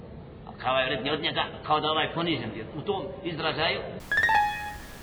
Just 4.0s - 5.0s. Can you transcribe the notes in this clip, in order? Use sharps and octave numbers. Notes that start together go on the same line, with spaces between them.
G#6
A6
A#6
A5
G#5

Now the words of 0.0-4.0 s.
A kao ovaj vredniji od njega kao da ovaj ponižen u tom izražaju